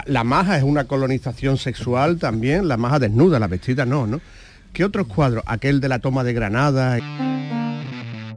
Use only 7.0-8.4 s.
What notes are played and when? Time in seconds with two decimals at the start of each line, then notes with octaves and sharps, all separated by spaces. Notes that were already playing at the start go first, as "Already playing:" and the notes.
Already playing: D3
7.19 C4
7.50 A#3
7.82 C3
7.92 B2
8.02 A#2
8.13 A2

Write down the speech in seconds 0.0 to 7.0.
la maja es una colonización sexual también, la maja desnuda, la vestida no, ¿no? ¿Qué otros cuadros? Aquel de la toma de Granada